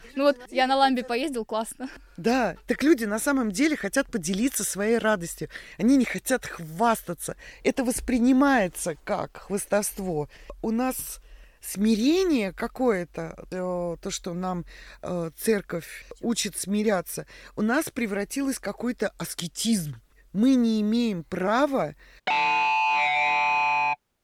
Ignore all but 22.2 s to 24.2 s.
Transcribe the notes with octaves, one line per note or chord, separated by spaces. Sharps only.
F#5 A5